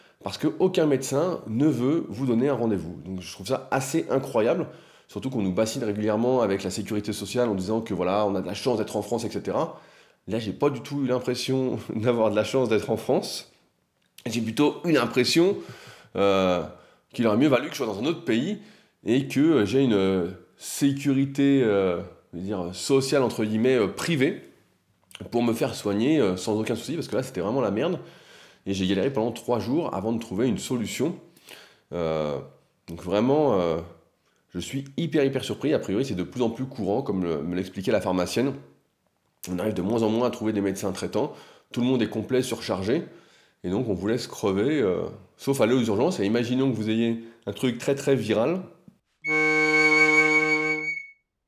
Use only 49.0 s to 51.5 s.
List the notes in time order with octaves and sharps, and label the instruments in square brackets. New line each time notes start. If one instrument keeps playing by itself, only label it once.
[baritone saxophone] D#3 [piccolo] C#7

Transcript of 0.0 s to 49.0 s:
parce qu'aucun médecin ne veut vous donner un rendez-vous. Donc je trouve ça assez incroyable, surtout qu'on nous bassine régulièrement avec la sécurité sociale en disant que voilà, on a de la chance d'être en France, etc. Là, j'ai pas du tout eu l'impression d'avoir de la chance d'être en France. j'ai plutôt une impression qu'il aurait mieux valu que je sois dans un autre pays et que j'ai une sécurité dire, sociale, entre guillemets, privée, pour me faire soigner sans aucun souci, parce que là, c'était vraiment la merde. Et j'ai galéré pendant trois jours avant de trouver une solution. donc vraiment, je suis hyper hyper surpris. A priori, c'est de plus en plus courant, comme me l'expliquait la pharmacienne. On arrive de moins en moins à trouver des médecins traitants. Tout le monde est complet, surchargé. Et donc, on vous laisse crever, euh, sauf aller aux urgences. Et imaginons que vous ayez un truc très très viral.